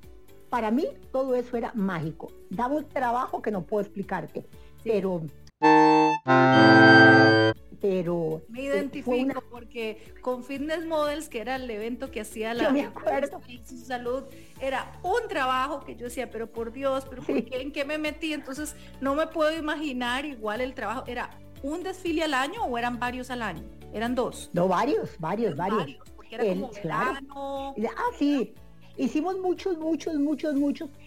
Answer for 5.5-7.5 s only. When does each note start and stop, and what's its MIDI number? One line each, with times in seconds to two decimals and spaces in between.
5.63 6.08 51
5.63 6.15 81
6.28 7.31 48
6.28 6.44 65
6.52 7.50 45
6.52 7.50 91